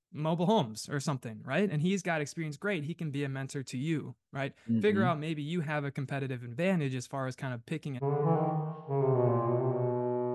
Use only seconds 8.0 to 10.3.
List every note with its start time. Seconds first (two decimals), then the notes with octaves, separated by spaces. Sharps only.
8.02 C#3
8.11 D3
8.23 E3
8.36 D#3
8.88 C#3
9.02 C3
9.14 B2
9.28 A#2
9.47 B2
9.59 C3
9.71 B2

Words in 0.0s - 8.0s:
mobile homes or something, right? And he's got experience. Great. He can be a mentor to you, right? Mm-hmm. Figure out maybe you have a competitive advantage as far as kind of picking a